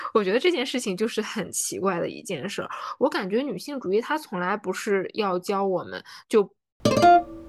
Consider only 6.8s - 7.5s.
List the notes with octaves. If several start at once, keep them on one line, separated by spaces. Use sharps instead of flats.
D5
C5
D5
F4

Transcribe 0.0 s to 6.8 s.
我觉得这件事情就是很奇怪的一件事。我感觉女性主义它从来不是要教我们就